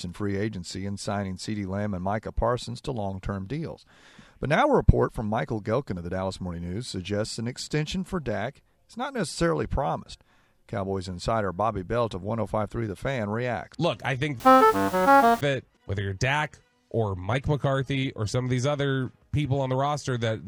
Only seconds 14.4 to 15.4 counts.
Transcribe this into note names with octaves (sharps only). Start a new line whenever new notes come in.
C4
A4
G2
F#3
C#4
A#3